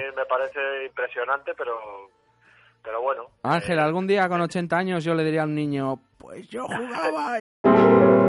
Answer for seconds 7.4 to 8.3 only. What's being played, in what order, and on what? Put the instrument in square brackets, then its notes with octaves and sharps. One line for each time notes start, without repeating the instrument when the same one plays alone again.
[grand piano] A#2 G3 C4 E4 [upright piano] G#4
[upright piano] A4
A#4
B4
C#5
B4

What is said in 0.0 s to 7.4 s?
mí me parece impresionante, pero, pero bueno. Ángel, algún día con 80 años yo le diría a un niño, pues yo jugaba